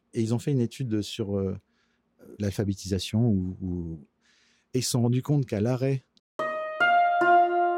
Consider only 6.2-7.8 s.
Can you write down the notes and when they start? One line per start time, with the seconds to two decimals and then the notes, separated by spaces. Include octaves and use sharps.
6.39 D#5
6.80 F5
7.21 F4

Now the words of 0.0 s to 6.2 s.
Et ils ont fait une étude sur euh, l'alphabétisation. Et ils se sont rendus compte qu'à l'arrêt